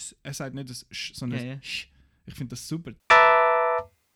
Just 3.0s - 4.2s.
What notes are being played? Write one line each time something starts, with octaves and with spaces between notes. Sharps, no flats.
B4 E5 A5 A#5 D6